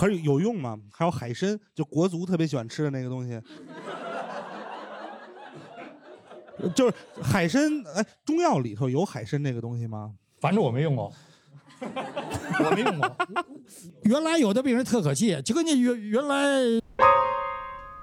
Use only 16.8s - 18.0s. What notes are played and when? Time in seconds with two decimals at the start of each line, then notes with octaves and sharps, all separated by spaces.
16.99 C5 C#5 A#5 C6 D#6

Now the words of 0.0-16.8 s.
可是有用吗？还有海参，就国足特别喜欢吃的那个东西。就是海参，哎，中药里头有海参那个东西吗？反正我没用过，我没用过。原来有的病人特可气，就跟你原原来